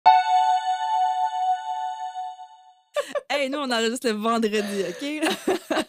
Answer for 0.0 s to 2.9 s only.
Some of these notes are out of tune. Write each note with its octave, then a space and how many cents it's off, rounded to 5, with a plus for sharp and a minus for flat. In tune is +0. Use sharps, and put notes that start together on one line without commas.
F#5 +0 A5 +0